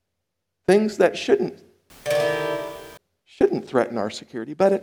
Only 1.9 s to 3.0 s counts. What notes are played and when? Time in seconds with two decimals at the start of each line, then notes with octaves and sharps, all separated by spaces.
2.06 D3
2.10 D#3
2.15 G4
2.20 E4